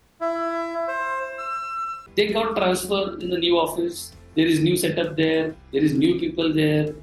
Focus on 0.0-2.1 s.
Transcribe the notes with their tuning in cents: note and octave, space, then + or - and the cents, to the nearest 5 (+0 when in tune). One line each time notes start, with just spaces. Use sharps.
E4 +20
C5 +20
E6 +30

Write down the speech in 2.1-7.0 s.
They got transfer in the new office. There is new setup there. There is new people there.